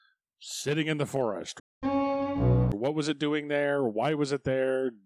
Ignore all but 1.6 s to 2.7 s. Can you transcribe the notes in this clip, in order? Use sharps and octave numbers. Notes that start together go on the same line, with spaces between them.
C#4
B1 B2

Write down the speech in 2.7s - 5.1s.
What was it doing there? Why was it there?